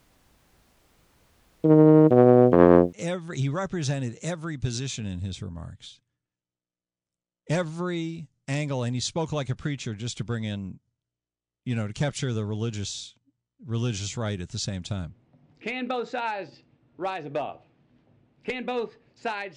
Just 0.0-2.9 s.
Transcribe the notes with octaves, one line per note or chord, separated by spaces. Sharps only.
D#3
B2
F2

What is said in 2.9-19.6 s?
every, he represented every position in his remarks, every angle. And he spoke like a preacher just to bring in, you know, to capture the religious, religious right at the same time. Can both sides rise above? Can both sides